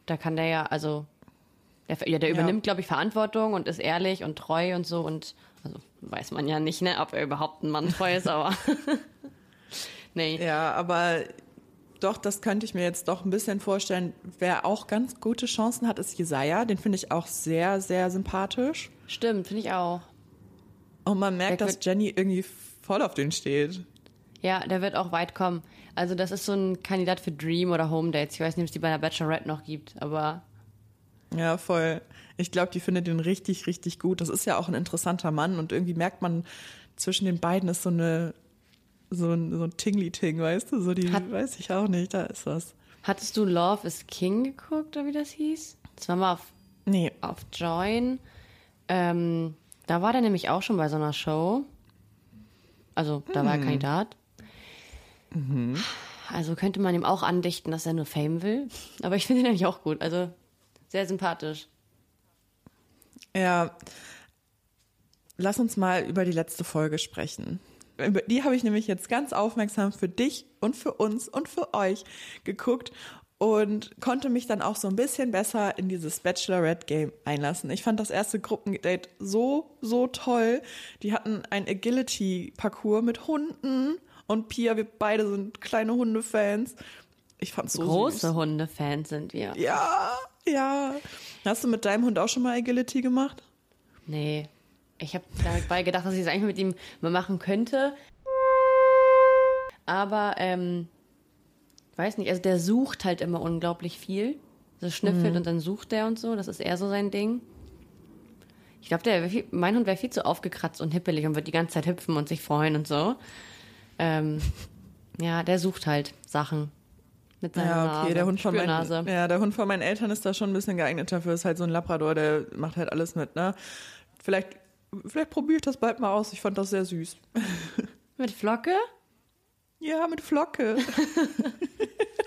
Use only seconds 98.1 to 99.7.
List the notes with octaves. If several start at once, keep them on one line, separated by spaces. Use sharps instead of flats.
C5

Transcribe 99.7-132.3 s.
aber ähm, weiß nicht, also der sucht halt immer unglaublich viel. So schnüffelt und dann sucht er und so, das ist eher so sein Ding. Ich glaube, der viel, mein Hund wäre viel zu aufgekratzt und hippelig und wird die ganze Zeit hüpfen und sich freuen und so. Ähm, ja, der sucht halt Sachen mit seiner Ja, okay, Nase. der Hund von meinen, ja, der Hund von meinen Eltern ist da schon ein bisschen geeignet dafür. Ist halt so ein Labrador, der macht halt alles mit, ne? Vielleicht, vielleicht probiere ich das bald mal aus. Ich fand das sehr süß. Mit Flocke? Ja, mit Flocke.